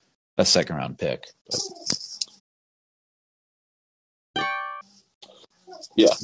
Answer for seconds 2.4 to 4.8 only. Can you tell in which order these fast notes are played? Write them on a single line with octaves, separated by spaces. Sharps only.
G5 D5 C#6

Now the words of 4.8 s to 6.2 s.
Yeah.